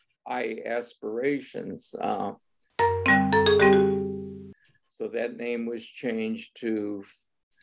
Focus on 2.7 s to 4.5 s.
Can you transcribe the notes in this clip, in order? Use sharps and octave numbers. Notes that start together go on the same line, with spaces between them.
F#2 A#4
D3 G3 C4
F#2 A4
G#4
D3 G3 C4 G4
F#4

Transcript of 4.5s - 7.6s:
so that name was changed to